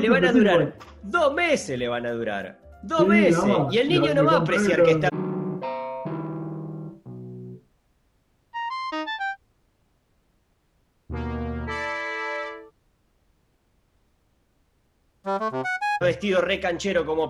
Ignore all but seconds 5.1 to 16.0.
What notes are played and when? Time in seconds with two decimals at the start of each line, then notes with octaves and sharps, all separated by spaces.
5.12 D3 D#3 F#3 G3
5.62 C5 E5 A#5
6.05 D#3 G3 E4
7.06 B1
8.55 A#5
8.71 C6
8.92 D#4
9.07 A5
9.20 G5
11.09 D#2 B2 A#3
11.67 E4 A4 D5
15.26 G3
15.40 A3
15.52 C3
15.64 F#5
15.82 G#5